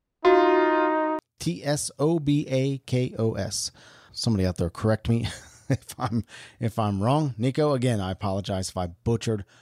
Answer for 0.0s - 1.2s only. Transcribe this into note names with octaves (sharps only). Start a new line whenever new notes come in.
D#4 F4 F#4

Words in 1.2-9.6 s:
T S O B A K O S somebody out there correct me if I'm if I'm wrong. Nico, again, I apologize if I butchered